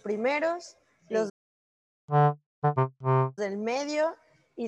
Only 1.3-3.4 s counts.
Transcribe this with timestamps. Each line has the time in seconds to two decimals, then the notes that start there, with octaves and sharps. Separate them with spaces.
2.11 D3
2.64 D3
2.77 C3
3.03 C3